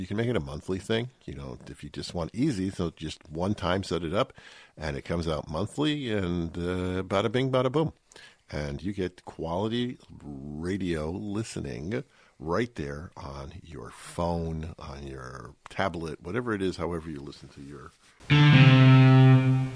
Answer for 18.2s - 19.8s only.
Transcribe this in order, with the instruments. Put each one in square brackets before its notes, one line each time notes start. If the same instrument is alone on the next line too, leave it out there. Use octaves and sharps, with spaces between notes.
[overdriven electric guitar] D3
C3